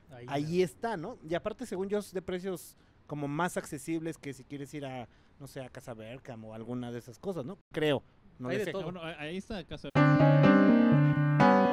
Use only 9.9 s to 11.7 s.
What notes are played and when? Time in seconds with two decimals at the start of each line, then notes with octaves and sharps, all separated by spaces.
9.95 D3 C4 D4
10.20 D3 C#4 D#4
10.43 G3 C4 D4
10.69 A#3
10.92 D3
11.17 D3
11.39 G3 B3 C#4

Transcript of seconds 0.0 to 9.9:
Ahí, ahí está, ¿no? Y aparte, según yo, es de precios como más accesibles que si quieres ir a, no sé, a Casa Berkham o alguna de esas cosas, ¿no? Creo. No Hay de sé. todo. Bueno, ahí está Casa